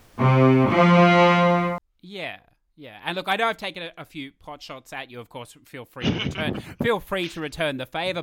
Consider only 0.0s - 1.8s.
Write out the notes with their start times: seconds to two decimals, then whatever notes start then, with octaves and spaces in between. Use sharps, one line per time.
0.20 C3
0.70 F3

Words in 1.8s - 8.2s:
Yeah, yeah, and look, I know I've taken a, a, few pot shots at you. Of course, feel free to return. feel free to return the favor.